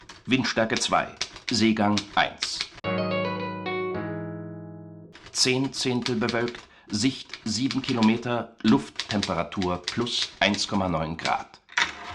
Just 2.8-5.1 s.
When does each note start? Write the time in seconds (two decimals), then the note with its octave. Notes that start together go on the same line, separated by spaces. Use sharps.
2.84 G#2 D#3 F#3 C#5
2.98 D#5
3.11 C#5
3.25 B4
3.40 B4
3.66 F#4
3.95 G#2 E3 G#3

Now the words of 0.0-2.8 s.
Windstärke 2, Seegang 1.